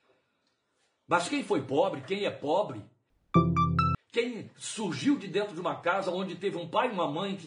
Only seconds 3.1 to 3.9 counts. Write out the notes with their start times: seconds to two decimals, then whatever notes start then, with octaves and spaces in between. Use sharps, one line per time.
3.34 F2 C3 E3 D6
3.57 D6
3.79 E6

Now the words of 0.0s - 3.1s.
Mas quem foi pobre, quem é pobre,